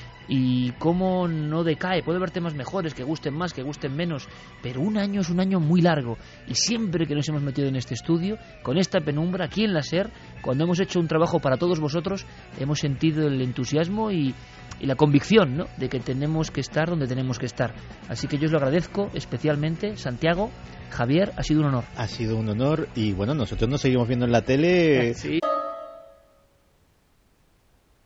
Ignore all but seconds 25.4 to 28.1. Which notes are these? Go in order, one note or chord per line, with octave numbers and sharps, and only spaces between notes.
C#5 D#5 E5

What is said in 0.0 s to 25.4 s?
Y cómo no decae, puede haber temas mejores, que gusten más, que gusten menos, pero un año es un año muy largo y siempre que nos hemos metido en este estudio, con esta penumbra, aquí en la SER, cuando hemos hecho un trabajo para todos vosotros, hemos sentido el entusiasmo y, y la convicción ¿no? de que tenemos que estar donde tenemos que estar. Así que yo os lo agradezco especialmente, Santiago, Javier, ha sido un honor. Ha sido un honor y bueno, nosotros nos seguimos viendo en la tele Sí.